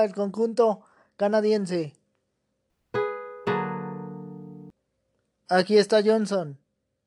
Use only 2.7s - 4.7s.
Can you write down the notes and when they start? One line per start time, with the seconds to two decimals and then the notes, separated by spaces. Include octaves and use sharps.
2.94 G#4 B4
3.47 D3 F#3 A#3 G#4 B4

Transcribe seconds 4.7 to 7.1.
Aquí está Johnson.